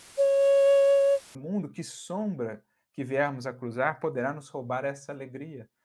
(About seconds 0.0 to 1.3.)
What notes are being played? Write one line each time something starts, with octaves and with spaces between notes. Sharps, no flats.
C#5